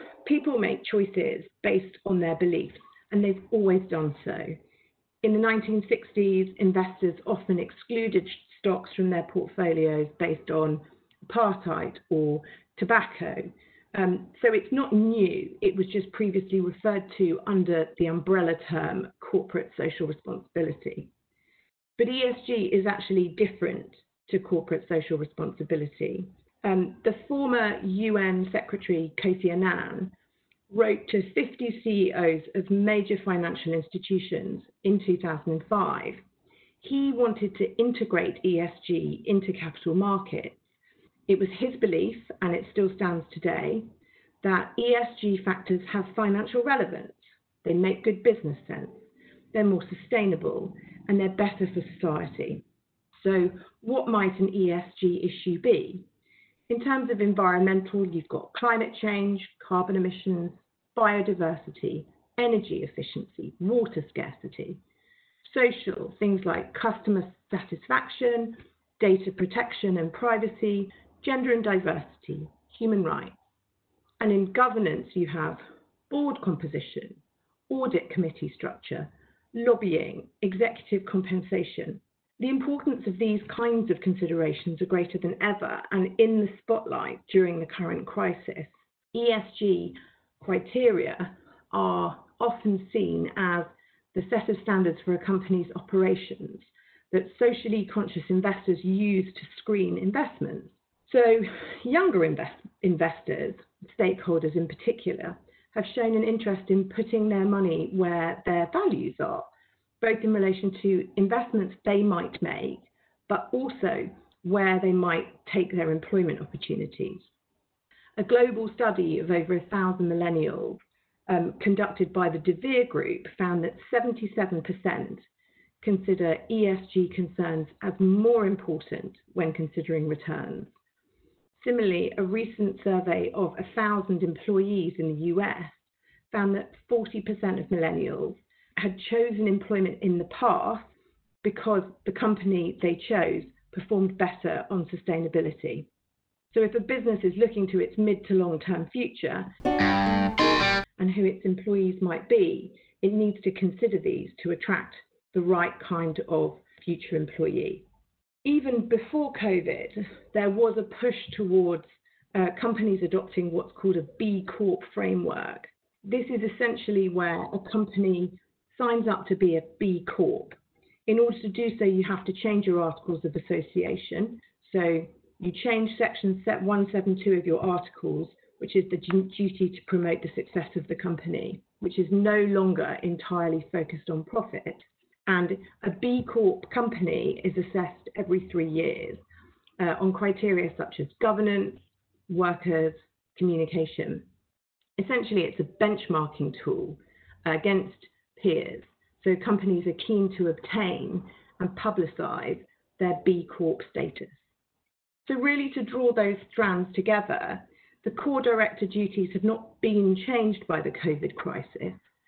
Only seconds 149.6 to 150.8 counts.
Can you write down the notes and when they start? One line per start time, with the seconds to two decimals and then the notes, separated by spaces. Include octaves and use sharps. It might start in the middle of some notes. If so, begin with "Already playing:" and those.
149.65 C#4 D4 F#4
149.80 G2
150.06 A3
150.39 D#4 F#4 G#4 A#4 C6
150.60 A#2 G3